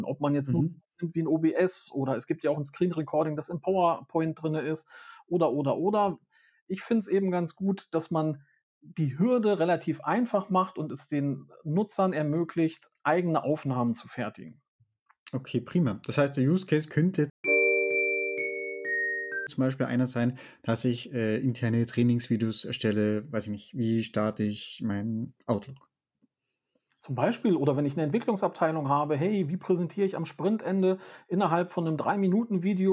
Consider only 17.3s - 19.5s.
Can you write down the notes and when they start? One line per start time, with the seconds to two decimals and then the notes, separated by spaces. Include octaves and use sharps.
17.44 D4 G4 A#4 D5 D7
17.91 D7
18.38 C#7
18.85 A#6
19.32 G6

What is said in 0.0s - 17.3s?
Ob man jetzt mhm. nur nimmt wie ein OBS oder es gibt ja auch ein Screen Recording, das in PowerPoint drin ist oder, oder, oder. Ich finde es eben ganz gut, dass man die Hürde relativ einfach macht und es den Nutzern ermöglicht, eigene Aufnahmen zu fertigen. Okay, prima. Das heißt, der Use Case könnte